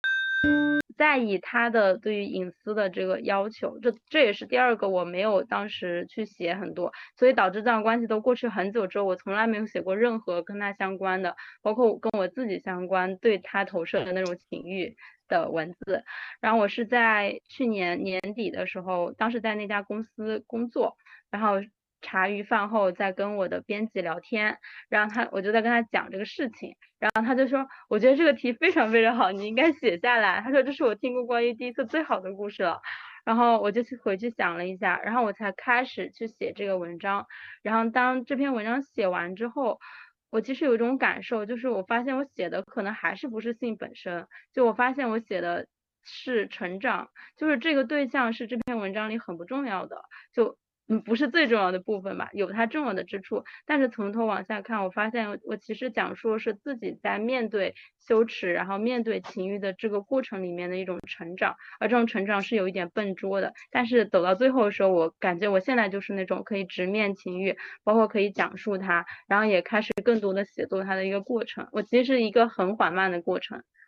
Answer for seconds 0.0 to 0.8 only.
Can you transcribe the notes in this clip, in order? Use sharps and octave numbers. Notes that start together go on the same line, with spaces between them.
G6
D4